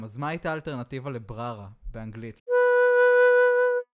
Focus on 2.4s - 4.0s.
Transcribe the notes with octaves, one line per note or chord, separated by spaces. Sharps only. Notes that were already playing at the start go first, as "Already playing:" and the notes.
B4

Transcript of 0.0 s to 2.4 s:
אז מה הייתה האלטרנטיבה לבררה באנגלית?